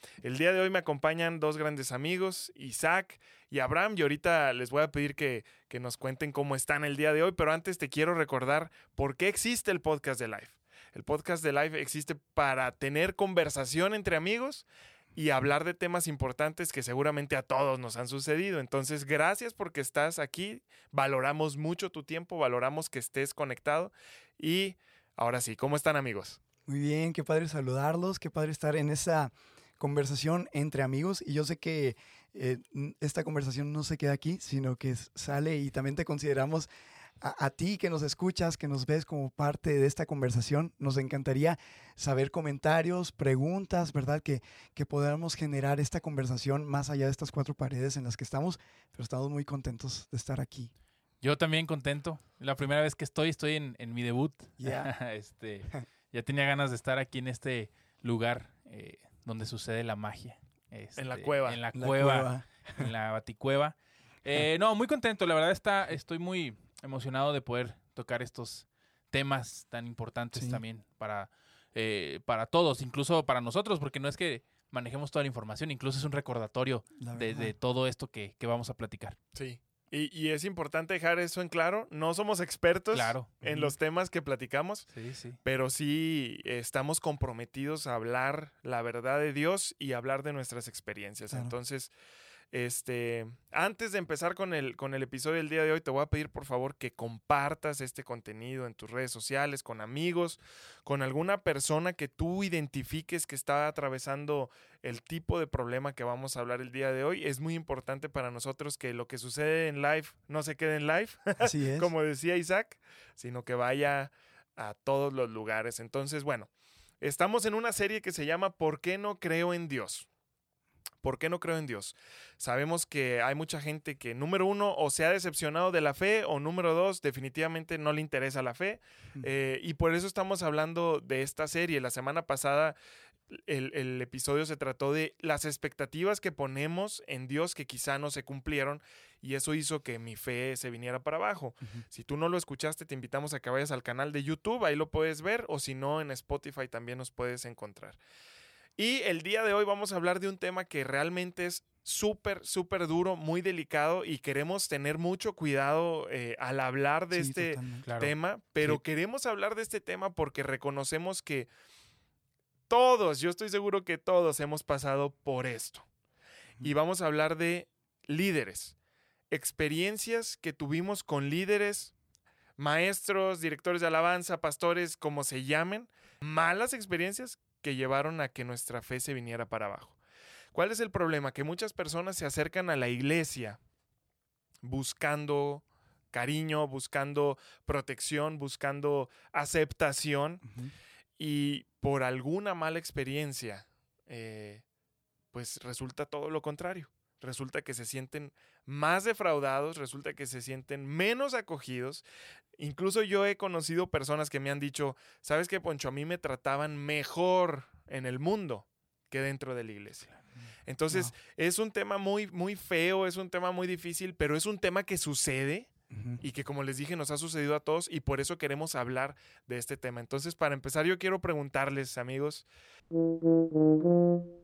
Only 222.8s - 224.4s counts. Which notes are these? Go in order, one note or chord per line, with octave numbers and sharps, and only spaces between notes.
E3
E3
D#3
F3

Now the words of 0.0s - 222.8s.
El día de hoy me acompañan dos grandes amigos, Isaac y Abraham, y ahorita les voy a pedir que, que nos cuenten cómo están el día de hoy, pero antes te quiero recordar por qué existe el podcast de Life. El podcast de Life existe para tener conversación entre amigos y hablar de temas importantes que seguramente a todos nos han sucedido. Entonces, gracias porque estás aquí. Valoramos mucho tu tiempo, valoramos que estés conectado. Y ahora sí, ¿cómo están amigos? Muy bien, qué padre saludarlos, qué padre estar en esa conversación entre amigos y yo sé que eh, esta conversación no se queda aquí, sino que sale y también te consideramos a, ti que nos escuchas, que nos ves como parte de esta conversación. Nos encantaría saber comentarios, preguntas, ¿verdad? Que, que podamos generar esta conversación más allá de estas cuatro paredes en las que estamos, pero estamos muy contentos de estar aquí. Yo también contento. La primera vez que estoy, estoy en, mi debut. Ya. este, ya tenía ganas de estar aquí en este lugar eh, donde sucede la magia. en la cueva. En la, cueva, En la baticueva. Eh, no, muy contento. La verdad está, estoy muy, emocionado de poder tocar estos temas tan importantes también para, eh, para todos, incluso para nosotros, porque no es que manejemos toda la información, incluso es un recordatorio de, todo esto que, vamos a platicar. Sí. Y, es importante dejar eso en claro. No somos expertos en los temas que platicamos, sí, sí. pero sí estamos comprometidos a hablar la verdad de Dios y hablar de nuestras experiencias. Entonces, este, antes de empezar con el, con el episodio del día de hoy, te voy a pedir por favor que compartas este contenido en tus redes sociales, con amigos, con alguna persona que tú identifiques que está atravesando el tipo de problema que vamos a hablar el día de hoy. Es muy importante para nosotros que lo que sucede en live no se quede en live, Así es. como decía Isaac, sino que vaya a todos los lugares. Entonces, bueno, estamos en una serie que se llama ¿Por qué no creo en Dios? ¿Por qué no creo en Dios? Sabemos que hay mucha gente que, número uno, o se ha decepcionado de la fe, o número dos, definitivamente no le interesa la fe. Eh, y por eso estamos hablando de esta serie. La semana pasada el, episodio se trató de las expectativas que ponemos en Dios que quizá no se cumplieron y eso hizo que mi fe se viniera para abajo. Si tú no lo escuchaste, te invitamos a que vayas al canal de YouTube, ahí lo puedes ver o si no, en Spotify también nos puedes encontrar. Y el día de hoy vamos a hablar de un tema que realmente es súper, súper duro, muy delicado y queremos tener mucho cuidado eh, al hablar de este tema, pero queremos hablar de este tema porque reconocemos que todos, yo estoy seguro que todos hemos pasado por esto. Y vamos a hablar de líderes, experiencias que tuvimos con líderes, maestros, directores de alabanza, pastores, como se llamen, malas experiencias que llevaron a que nuestra fe se viniera para abajo. ¿Cuál es el problema? Que muchas personas se acercan a la iglesia buscando cariño, buscando protección, buscando aceptación y por alguna mala experiencia, eh, pues resulta todo lo contrario. Resulta que se sienten más defraudados, resulta que se sienten menos acogidos, Incluso yo he conocido personas que me han dicho, ¿sabes qué, Poncho? A mí me trataban mejor en el mundo que dentro de la iglesia. Entonces, es un tema muy, muy feo, es un tema muy difícil, pero es un tema que sucede y que, como les dije, nos ha sucedido a todos y por eso queremos hablar de este tema. Entonces, para empezar, yo quiero preguntarles, amigos,